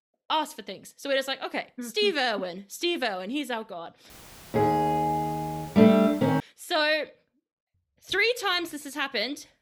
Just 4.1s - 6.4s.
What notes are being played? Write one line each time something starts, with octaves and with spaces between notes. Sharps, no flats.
D#2 G#4
G3 A3 D4
D#3 C4 C#4